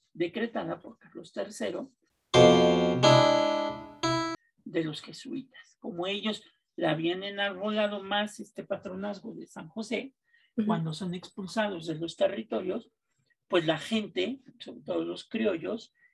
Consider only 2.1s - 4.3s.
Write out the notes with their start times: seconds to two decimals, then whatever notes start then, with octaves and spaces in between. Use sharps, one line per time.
2.34 F2 B2 C5 D6
3.03 G#3 D4 E4
4.03 E4